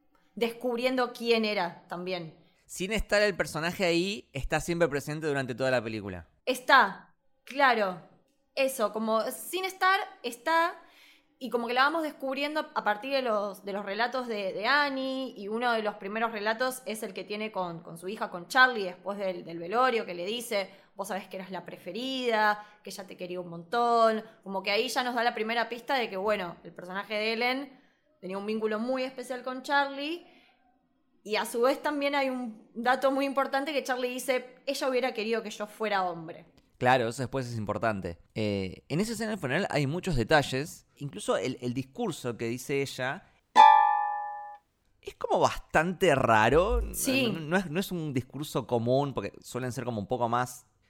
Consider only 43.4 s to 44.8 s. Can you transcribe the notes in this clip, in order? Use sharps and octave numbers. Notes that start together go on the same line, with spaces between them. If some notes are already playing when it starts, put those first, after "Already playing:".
D5 G#5 A5 B5